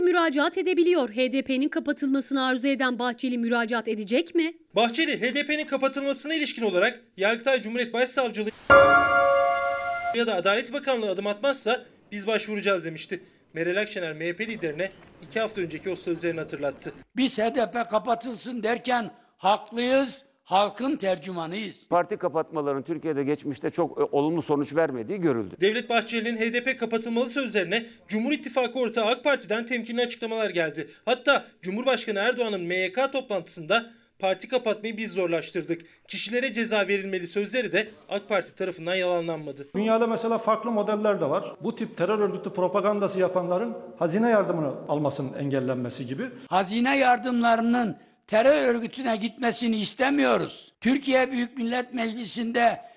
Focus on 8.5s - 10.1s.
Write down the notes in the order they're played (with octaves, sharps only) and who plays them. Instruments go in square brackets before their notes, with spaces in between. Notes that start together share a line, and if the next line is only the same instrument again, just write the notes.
[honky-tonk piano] C#5 D6 [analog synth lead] F5 [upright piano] F6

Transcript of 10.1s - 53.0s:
ya da Adalet Bakanlığı adım atmazsa biz başvuracağız demişti. Meral Akşener MHP liderine iki hafta önceki o sözlerini hatırlattı. Biz HDP kapatılsın derken haklıyız, halkın tercümanıyız. Parti kapatmaların Türkiye'de geçmişte çok e, olumlu sonuç vermediği görüldü. Devlet Bahçeli'nin HDP kapatılmalı sözlerine Cumhur İttifakı ortağı AK Parti'den temkinli açıklamalar geldi. Hatta Cumhurbaşkanı Erdoğan'ın MYK toplantısında parti kapatmayı biz zorlaştırdık. Kişilere ceza verilmeli sözleri de AK Parti tarafından yalanlanmadı. Dünyada mesela farklı modeller de var. Bu tip terör örgütü propagandası yapanların hazine yardımını almasının engellenmesi gibi. Hazine yardımlarının terör örgütüne gitmesini istemiyoruz. Türkiye Büyük Millet Meclisi'nde